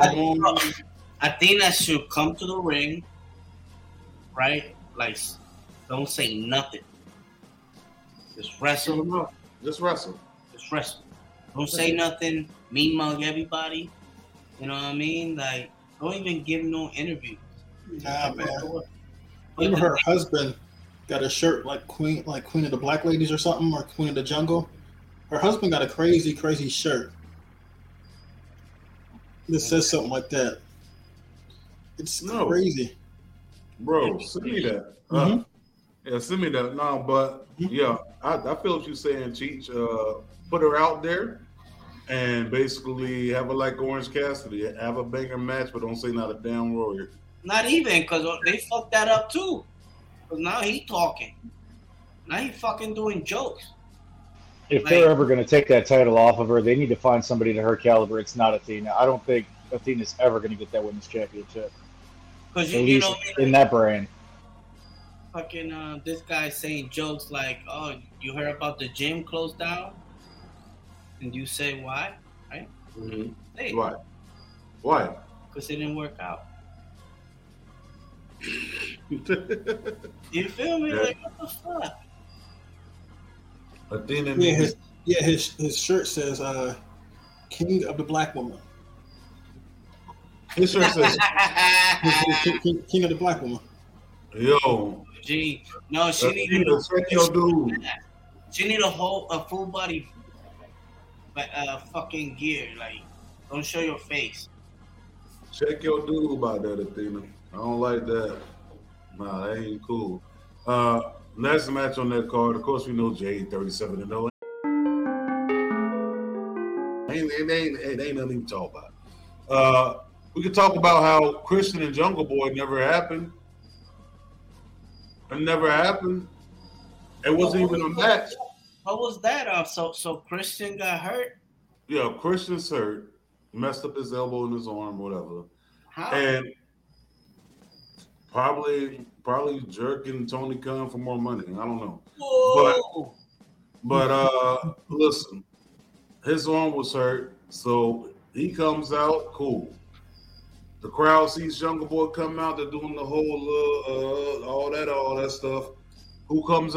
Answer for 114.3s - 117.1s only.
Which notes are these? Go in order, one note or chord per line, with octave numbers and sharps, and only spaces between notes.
A#4
D4
C5
C4
C4
G#4
A3
B4
A3
G4
F4
C#4